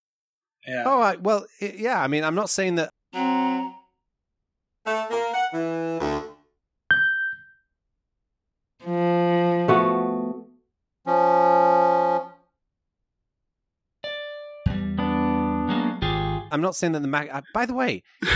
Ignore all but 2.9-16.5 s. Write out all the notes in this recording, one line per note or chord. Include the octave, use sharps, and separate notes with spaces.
F#3 C4 A#5
A3
A#3
F#5
E3
D2
G6
F3
A3 B3 F#4
F3 C#4
D5
E2 G3
B3 D4
F#3 G#3 A#3
G#1 F4 G4 G#4